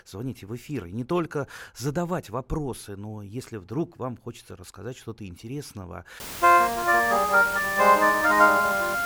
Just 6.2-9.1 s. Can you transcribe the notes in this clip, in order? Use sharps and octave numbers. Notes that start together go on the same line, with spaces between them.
F4 C5
A#3
F4
D5
A#3
G3 G#4
G3
A#4
G3
D5
G3
G#3 C5
D#4
D5
D#4
F5
G#3 D#5
F5
G3
G3
F4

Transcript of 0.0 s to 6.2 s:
Звоните в эфир. И не только задавать вопросы, но если вдруг вам хочется рассказать что-то интересного,